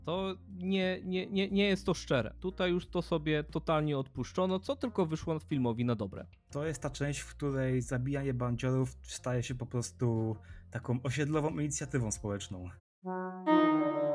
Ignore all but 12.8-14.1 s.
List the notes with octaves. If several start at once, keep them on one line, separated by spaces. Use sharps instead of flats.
F#3
F3 D#4
E3
D#3
D3
D3